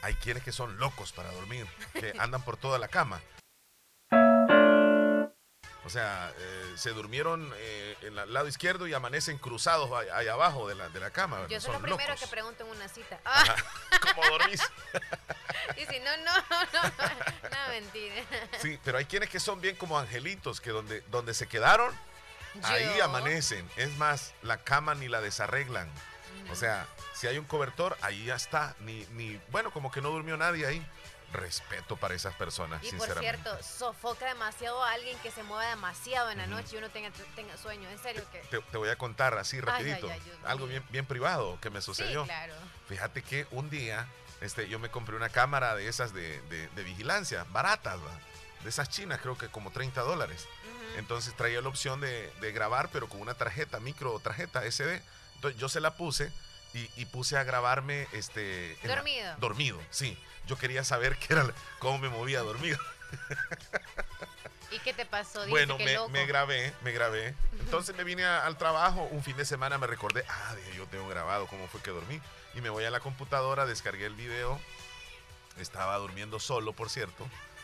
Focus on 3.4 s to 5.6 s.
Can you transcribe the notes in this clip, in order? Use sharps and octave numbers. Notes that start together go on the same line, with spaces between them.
A#3 C#5 E5
A3 D4 F4 C#5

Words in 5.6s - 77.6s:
O sea, eh, se durmieron eh, en el lado izquierdo y amanecen cruzados ahí, abajo de la, de la cama. Yo soy lo primero locos. que pregunto en una cita. Ah, ¿Cómo dormís? y si no, no, no, no, mentira. Sí, pero hay quienes que son bien como angelitos, que donde, donde se quedaron, ahí amanecen. Es más, la cama ni la desarreglan. O sea, si hay un cobertor, ahí ya está. Ni, ni, bueno, como que no durmió nadie ahí. Respeto para esas personas, Y por sinceramente. cierto, sofoca demasiado a alguien que se mueva demasiado en la noche y uno tenga, tenga sueño. En serio que. Te, te voy a contar así rapidito, ay, algo bien, bien privado que me Sí, sucedió. claro. Fíjate que un día este, yo me compré una cámara de esas de, de- de vigilancia, baratas, ¿va? de esas chinas, creo que como 30 dólares. Entonces traía la opción de, de grabar, pero con una tarjeta, micro tarjeta SD. Entonces yo se la puse y, y puse a grabarme este, la- Dormido. dormido, sí. Yo quería saber qué era, cómo me movía dormido. ¿Y qué te pasó? Dice Bueno, que me, loco. me grabé, me grabé. Entonces me vine a- al trabajo, un fin de semana me recordé, ah, yo tengo grabado cómo fue que dormí. Y me voy a la computadora, descargué el video. Estaba durmiendo solo, por cierto.